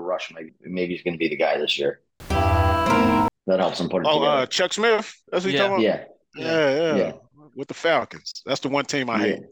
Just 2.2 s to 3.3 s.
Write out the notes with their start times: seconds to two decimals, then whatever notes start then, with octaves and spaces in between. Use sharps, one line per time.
2.30 E2 G2 G3 E4 G4
2.86 G#2 F3 A3 B3 C4 A#4